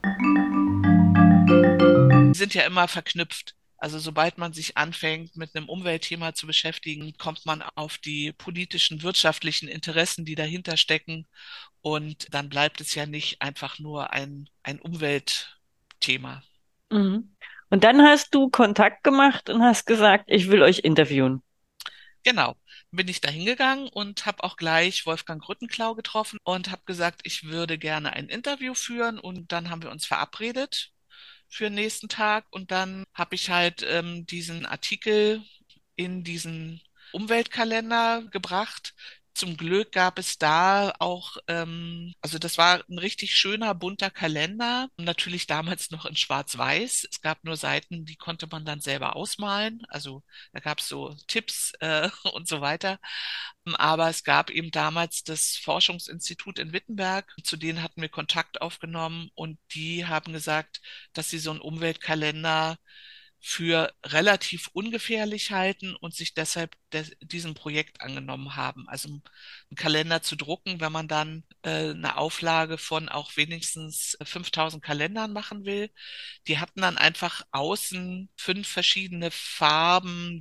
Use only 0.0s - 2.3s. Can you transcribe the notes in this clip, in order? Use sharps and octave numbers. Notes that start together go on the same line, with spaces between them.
G3
B3 D4
G3
B3 D4
G2
F3 G#3 D4
G2
F3 G#3 D4
G3
D4 F4 C5
G3
D4 F4 C5
C3
G3 D4